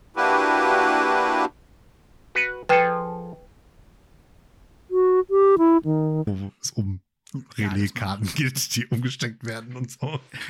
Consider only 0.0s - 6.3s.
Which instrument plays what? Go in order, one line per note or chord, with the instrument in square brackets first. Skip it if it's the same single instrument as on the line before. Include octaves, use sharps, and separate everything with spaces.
[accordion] A#3 D4 E4 F#4 G4 B4
[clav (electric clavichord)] F#4 B4
[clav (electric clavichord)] F3 G#4 A4 [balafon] B4 G5
[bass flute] F#4
G4
E4
D#3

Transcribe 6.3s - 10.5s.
wo es um Relais-Karten ja, geht, die umgesteckt werden und so.